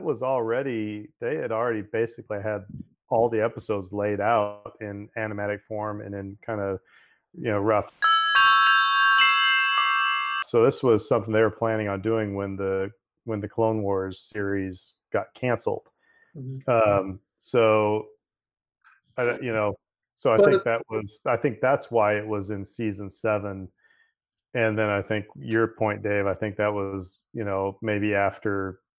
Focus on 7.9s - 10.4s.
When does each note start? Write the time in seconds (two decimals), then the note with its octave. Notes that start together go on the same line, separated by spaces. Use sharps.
8.02 E6 G#6
8.35 C#6 G6 G#6 F7
8.66 G6 F7
9.18 C7 E7 F#7
9.78 D6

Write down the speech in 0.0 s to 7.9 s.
was already they had already basically had all the episodes laid out in animatic form and in kind of you know rough.